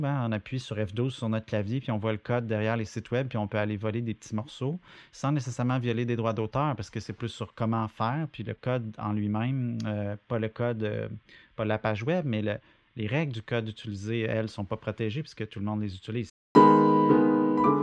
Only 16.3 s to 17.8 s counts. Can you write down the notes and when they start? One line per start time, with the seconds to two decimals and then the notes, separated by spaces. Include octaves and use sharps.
16.55 D#3 G#3 B3 B5
17.09 D#3 G#3 B3
17.57 B5
17.64 D3 G#3 D6